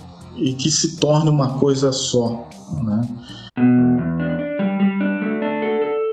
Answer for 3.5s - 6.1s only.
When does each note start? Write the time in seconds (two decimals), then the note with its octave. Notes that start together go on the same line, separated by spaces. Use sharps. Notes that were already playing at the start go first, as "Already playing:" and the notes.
3.57 B2
3.78 E2
3.98 E2
4.20 D4
4.39 D4
4.59 G3
4.80 G3
5.01 D4
5.22 A3
5.42 D4
5.62 A4
5.82 A4